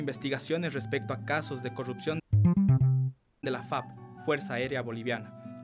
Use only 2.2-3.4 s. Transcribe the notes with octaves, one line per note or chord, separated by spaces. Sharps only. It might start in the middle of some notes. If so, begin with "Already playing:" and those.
G#2
F3
G3
C3
C3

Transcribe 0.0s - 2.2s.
investigaciones respecto a casos de corrupción